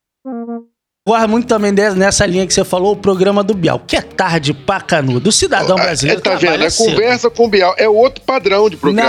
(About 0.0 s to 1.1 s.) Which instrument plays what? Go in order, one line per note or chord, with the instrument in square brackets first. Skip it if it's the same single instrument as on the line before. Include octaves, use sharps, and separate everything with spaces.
[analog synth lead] C4
A#3
A#3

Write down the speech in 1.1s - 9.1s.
gosto muito também nessa linha que você falou, o programa do Bial, que é tarde pra canudo. O cidadão É, brasileiro tá vendo? É cedo. conversa com o Bial. É outro padrão de programa.